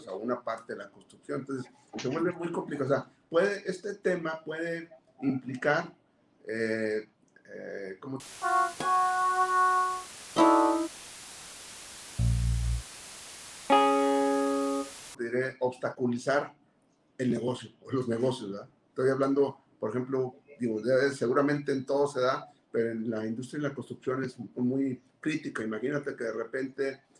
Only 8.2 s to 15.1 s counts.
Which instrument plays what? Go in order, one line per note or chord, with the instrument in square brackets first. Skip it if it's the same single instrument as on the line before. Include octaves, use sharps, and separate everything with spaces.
[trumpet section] F4 F#4
[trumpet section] F#4 [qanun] G#5
[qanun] D#4 E4 D#5 [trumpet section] F#4 A4 D5
[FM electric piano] A#1
[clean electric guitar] C#4 G#4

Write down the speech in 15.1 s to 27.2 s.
te diré?, obstaculizar el negocio o los negocios, ¿verdad? Estoy hablando, por ejemplo, digo, seguramente en todo se da, pero en la industria de la construcción es muy crítica. Imagínate que de repente,